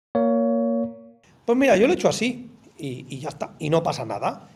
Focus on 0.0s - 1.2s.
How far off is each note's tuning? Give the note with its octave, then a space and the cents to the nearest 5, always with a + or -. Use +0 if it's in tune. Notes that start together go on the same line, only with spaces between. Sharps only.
A#3 +0 C#5 +20